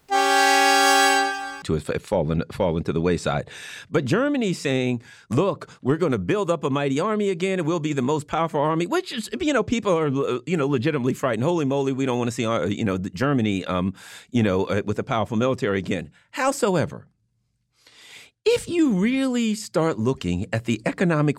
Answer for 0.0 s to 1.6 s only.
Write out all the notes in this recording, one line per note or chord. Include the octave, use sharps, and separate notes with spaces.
C#4 G4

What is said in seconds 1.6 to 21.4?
to have fallen fallen to the wayside. But Germany's saying, "Look, we're going to build up a mighty army again, and we'll be the most powerful army." Which is, you know, people are you know legitimately frightened. Holy moly, we don't want to see uh, you know Germany, um, you know, with a powerful military again. Howsoever, if you really start looking at the economic